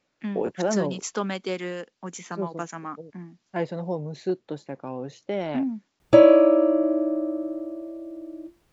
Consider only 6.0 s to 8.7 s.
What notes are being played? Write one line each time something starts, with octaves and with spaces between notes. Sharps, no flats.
D#4 E4 C#5 D5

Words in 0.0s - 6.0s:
普通に勤めてるおじさまおばさま。最初の方ムスッとした顔をして、うん。